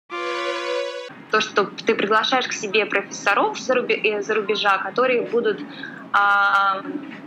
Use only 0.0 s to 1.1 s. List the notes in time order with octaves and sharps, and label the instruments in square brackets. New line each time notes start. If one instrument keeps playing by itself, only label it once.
[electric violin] F4 D6 [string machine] B4 C#5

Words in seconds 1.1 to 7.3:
то, что ты приглашаешь к себе профессоров за э, рубежа, которые будут а,